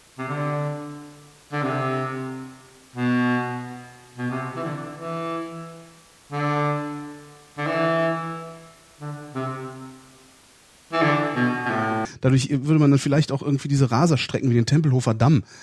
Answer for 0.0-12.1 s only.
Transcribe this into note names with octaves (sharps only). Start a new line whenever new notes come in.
C3
D3
D3
C3
B2
B2
C3
E3
D3
E3
D3
D3
E3
D3
C3
E3
D3
B2
B2
A2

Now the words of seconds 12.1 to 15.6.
Dadurch würde man dann vielleicht auch irgendwie diese Raserstrecken wie den Tempelhofer Damm